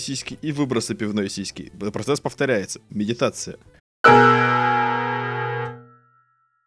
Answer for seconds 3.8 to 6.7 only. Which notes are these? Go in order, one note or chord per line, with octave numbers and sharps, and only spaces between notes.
B2 G#4 A#4 E6 F#6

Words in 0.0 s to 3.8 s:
сиськи и выброса пивной сиськи. Процесс повторяется. Медитация.